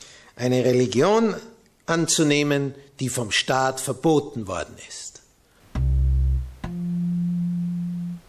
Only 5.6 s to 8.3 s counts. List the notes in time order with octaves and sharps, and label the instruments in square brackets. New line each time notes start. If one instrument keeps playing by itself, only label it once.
[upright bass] C2
F3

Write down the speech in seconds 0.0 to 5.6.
eine Religion anzunehmen, die vom Staat verboten worden ist.